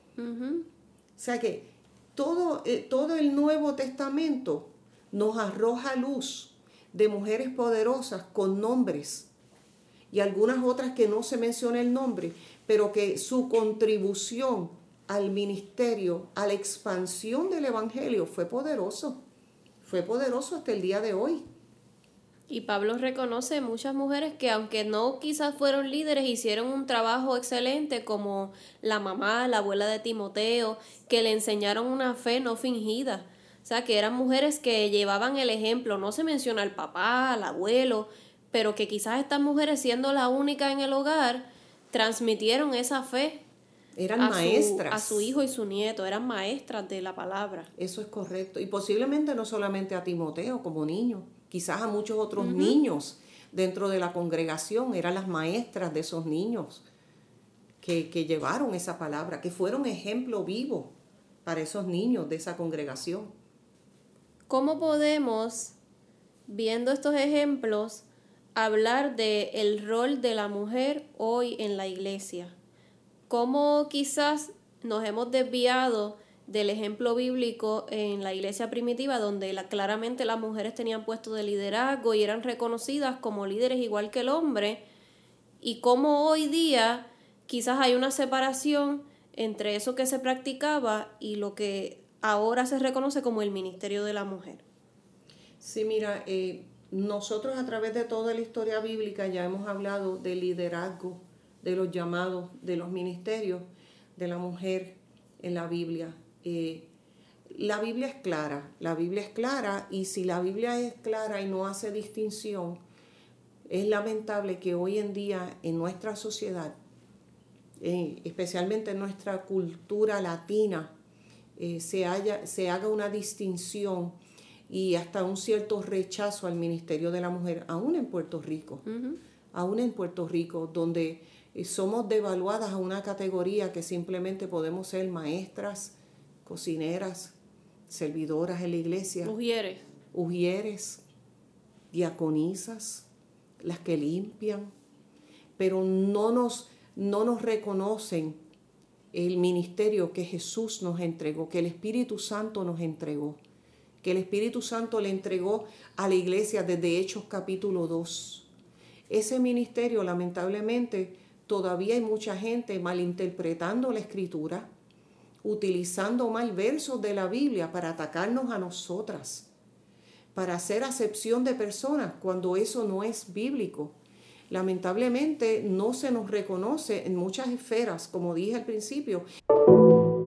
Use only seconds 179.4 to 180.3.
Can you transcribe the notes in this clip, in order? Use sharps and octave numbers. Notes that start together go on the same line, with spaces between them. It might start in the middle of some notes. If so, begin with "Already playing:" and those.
A4 D5
A2 E3 A3 F#4 B4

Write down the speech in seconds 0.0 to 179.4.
O sea que todo, eh, todo el Nuevo Testamento nos arroja luz de mujeres poderosas con nombres y algunas otras que no se menciona el nombre, pero que su contribución al ministerio, a la expansión del Evangelio fue poderoso. Fue poderoso hasta el día de hoy. Y Pablo reconoce muchas mujeres que aunque no quizás fueron líderes, hicieron un trabajo excelente como la mamá, la abuela de Timoteo, que le enseñaron una fe no fingida. O sea, que eran mujeres que llevaban el ejemplo. No se menciona al papá, al abuelo, pero que quizás estas mujeres, siendo la única en el hogar, transmitieron esa fe. Eran maestras. a su hijo y su nieto, eran maestras de la palabra. Eso es correcto. Y posiblemente no solamente a Timoteo como niño, quizás a muchos otros niños dentro de la congregación, eran las maestras de esos niños que, que llevaron esa palabra, que fueron ejemplo vivo para esos niños de esa congregación. ¿Cómo podemos, viendo estos ejemplos, hablar de el rol de la mujer hoy en la iglesia. Cómo quizás nos hemos desviado del ejemplo bíblico en la iglesia primitiva, donde la, claramente las mujeres tenían puestos de liderazgo y eran reconocidas como líderes igual que el hombre, y cómo hoy día quizás hay una separación entre eso que se practicaba y lo que ahora se reconoce como el ministerio de la mujer. Sí, mira, eh, nosotros a través de toda la historia bíblica ya hemos hablado del liderazgo, de los llamados, de los ministerios de la mujer en la Biblia. Eh, la Biblia es clara, la Biblia es clara y si la Biblia es clara y no hace distinción, es lamentable que hoy en día en nuestra sociedad, eh, especialmente en nuestra cultura latina, eh, se, haya, se haga una distinción y hasta un cierto rechazo al Ministerio de la Mujer, aún en Puerto Rico, aún en Puerto Rico, donde eh, somos devaluadas a una categoría que simplemente podemos ser maestras, cocineras, servidoras en la iglesia. Ujieres. Ujieres, diaconisas, las que limpian, pero no nos, no nos reconocen el ministerio que Jesús nos entregó, que el Espíritu Santo nos entregó que el Espíritu Santo le entregó a la iglesia desde Hechos capítulo 2. Ese ministerio, lamentablemente, todavía hay mucha gente malinterpretando la escritura, utilizando mal versos de la Biblia para atacarnos a nosotras, para hacer acepción de personas cuando eso no es bíblico. Lamentablemente no se nos reconoce en muchas esferas, como dije al principio,